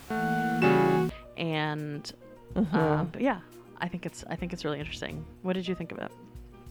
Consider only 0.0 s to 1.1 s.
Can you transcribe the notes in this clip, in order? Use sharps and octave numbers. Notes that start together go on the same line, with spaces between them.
E3 A3 A#3 F#5
C#3 G3 F#4 G#5 E7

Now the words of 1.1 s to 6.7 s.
and uh, but yeah, I think it's I think it's really interesting. What did you think of it?